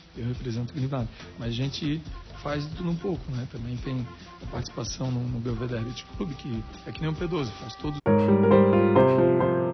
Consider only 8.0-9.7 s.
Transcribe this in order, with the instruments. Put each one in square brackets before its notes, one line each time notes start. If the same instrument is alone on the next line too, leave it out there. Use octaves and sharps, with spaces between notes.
[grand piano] G#2 [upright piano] A#4 C#5
[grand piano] G3
[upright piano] A#4
[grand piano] G3 [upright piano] C5
[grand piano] F4
[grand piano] C3 [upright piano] C5
[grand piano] F3
[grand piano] F3 [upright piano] C5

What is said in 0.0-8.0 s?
eu represento o Green Valley. Mas a gente faz de tudo um pouco, né? Também tem a participação no, no Belvedere Beach Club, que é que nem o P12, faz todos